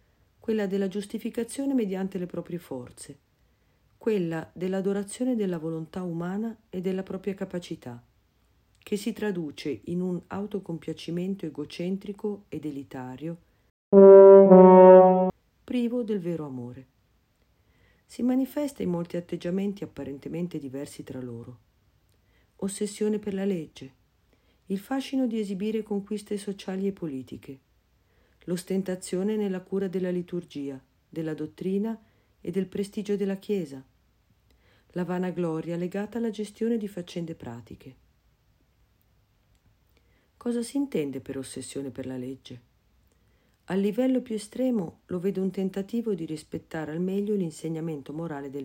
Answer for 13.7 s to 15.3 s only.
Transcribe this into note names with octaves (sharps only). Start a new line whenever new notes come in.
G3
F#3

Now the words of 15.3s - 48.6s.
privo del vero amore. Si manifesta in molti atteggiamenti apparentemente diversi tra loro. Ossessione per la legge, il fascino di esibire conquiste sociali e politiche, l'ostentazione nella cura della liturgia, della dottrina e del prestigio della Chiesa, la vanagloria legata alla gestione di faccende pratiche. Cosa si intende per ossessione per la legge? Al livello più estremo lo vedo un tentativo di rispettare al meglio l'insegnamento morale del